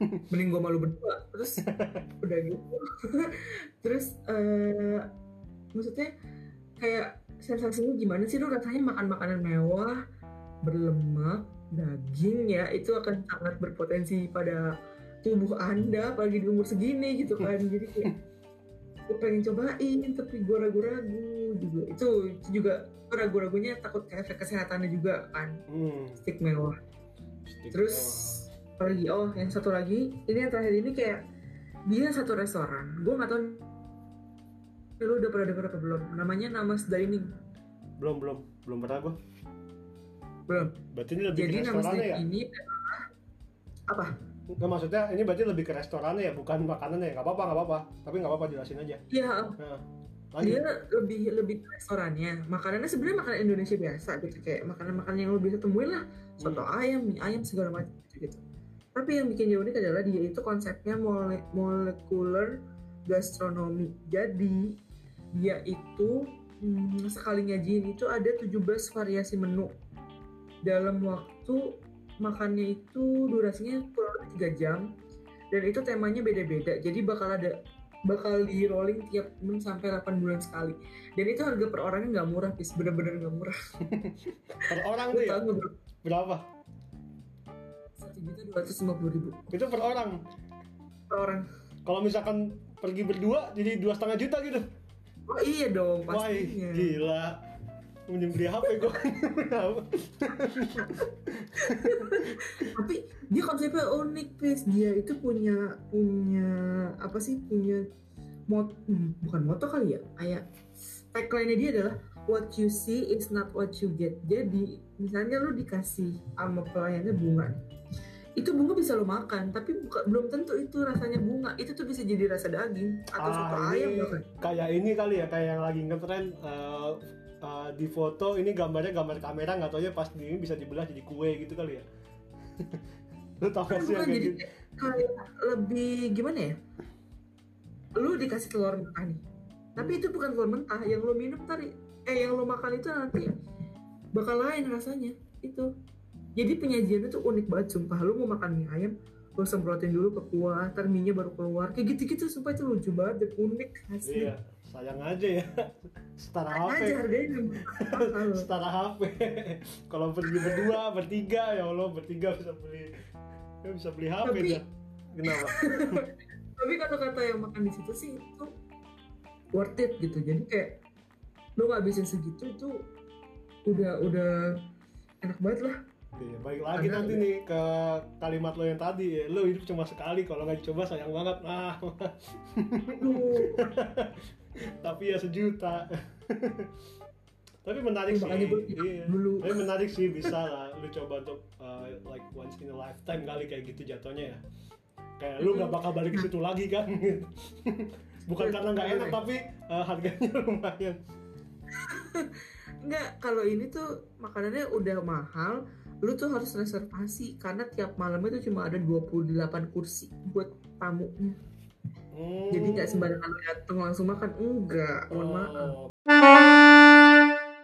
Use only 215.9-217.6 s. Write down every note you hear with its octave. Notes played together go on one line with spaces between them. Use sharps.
D4
C#4
D4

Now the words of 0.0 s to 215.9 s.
Mending gue malu berdua. Terus udah gitu. Terus eh maksudnya kayak sensasinya gimana sih? Lu rasanya makan makanan mewah berlemak daging ya itu akan sangat berpotensi pada tubuh anda apalagi di umur segini gitu kan. Jadi kayak gue pengen cobain tapi gue ragu-ragu juga. Itu, itu juga ragu-ragunya takut ke efek kesehatannya juga kan. Hmm, stick mewah terus lagi oh yang satu lagi ini yang terakhir ini kayak dia satu restoran gue nggak tahu lu udah pernah denger apa belum namanya Namas Dining belum belum belum pernah gua. belum Berarti ini lebih jadi ke Namas restorannya ya? Ini apa Nggak, maksudnya ini berarti lebih ke restorannya ya, bukan makanannya ya? Nggak apa-apa, nggak apa-apa. Tapi nggak apa-apa jelasin aja. ya Nah, Lagi. dia lebih lebih restorannya. Makanannya sebenarnya makanan Indonesia biasa gitu. Kayak makanan makanan yang lo bisa temuin lah. Soto Hmm. ayam mie ayam segala macam gitu, gitu. Tapi yang bikin dia unik adalah dia itu konsepnya mole- molecular gastronomy jadi dia itu hmm, sekali nyajiin itu ada 17 variasi menu. Dalam waktu makannya itu durasinya kurang lebih 3 jam. Dan itu temanya beda-beda. Jadi bakal ada bakal di rolling tiap 6 sampai 8 bulan sekali. Dan itu harga per orangnya nggak murah bis bener-bener nggak murah. Per orang tuh ya? berapa? Satu juta dua ratus lima puluh ribu. Itu per orang? Per orang. Kalau misalkan pergi berdua jadi dua setengah juta gitu? Oh iya dong wah pastinya. gila mending beli HP gue tapi dia konsepnya unik bis dia itu punya punya apa sih? Punya mot hmm, bukan moto kali ya? Kayak tagline dia adalah what you see is not what you get. Jadi misalnya lu dikasih sama pelayannya bunga itu bunga bisa lo makan tapi buka- belum tentu itu rasanya bunga. Itu tuh bisa jadi rasa daging atau soto Ah, ayam ini bahkan kayak ini kali ya kayak yang lagi ngetren eh, eh, di foto ini gambarnya gambar kamera nggak tau ya pas di ini bisa dibelah jadi kue gitu kali ya. Lu tau gak sih jadi gitu? kayak lebih gimana ya? Lu dikasih telur mentah nih. Tapi itu bukan telur mentah yang lu minum tadi eh yang lu makan itu nanti bakal lain rasanya itu. Jadi penyajiannya tuh unik banget sumpah. Lu mau makan mie ayam lu semprotin dulu ke kuah ntar baru keluar. Kayak gitu-gitu sumpah itu lucu banget dan unik. Asli. Iya sayang aja ya. Setara HP aja harganya setara HP kalau pergi berdua bertiga ya Allah bertiga bisa beli. Ya bisa beli HP Tapi- dah kenapa? Tapi kalau kata yang makan di situ sih itu worth it gitu. Jadi kayak lu ngabisin segitu tuh udah udah enak banget lah Iya, balik lagi Ada- nanti nih ke kalimat lo yang tadi ya. Lo hidup cuma sekali, kalau nggak dicoba sayang banget. Ah, Aduh, tapi ya sejuta. tapi menarik sih. Iya. dulu. Tapi menarik sih bisa lah. Lu coba untuk uh, like once in a lifetime kali kayak gitu jatuhnya ya. Kayak lu nggak bakal balik ke situ lagi kan. Bukan karena nggak enak tapi uh, harganya lumayan. Enggak, kalau ini tuh makanannya udah mahal, lu tuh harus reservasi karena tiap malamnya tuh cuma ada 28 kursi buat tamunya. Hmm. Jadi nggak sembarangan lu dateng langsung makan, enggak, mohon maaf. Oh,